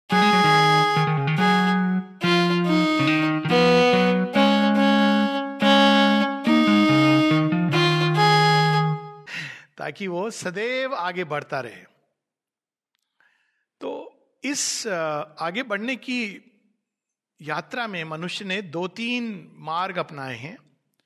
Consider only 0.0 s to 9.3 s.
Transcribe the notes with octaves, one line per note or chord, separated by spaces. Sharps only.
F#3 G#4
G#3
F#3
D#3
D#3
D#3
C#3
D#3
F#3 G#4
F3 F4
D#4
C#3
D#3
D#3
F3 B3
F#3
G#3 C#4
C#4
G#3 C#4
A#3 D#4
G#3
C#3
D#3
F3
C#3
D#3 F4
G#4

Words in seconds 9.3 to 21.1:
ताकि वो सदैव आगे बढ़ता रहे। तो इस आगे बढ़ने की यात्रा में मनुष्य ने दो तीन मार्ग अपनाए हैं।